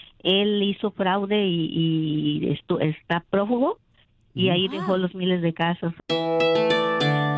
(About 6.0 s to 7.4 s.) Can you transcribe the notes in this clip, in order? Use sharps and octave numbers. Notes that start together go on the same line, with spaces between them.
E3 E5
E5
A3
D5
D3 D5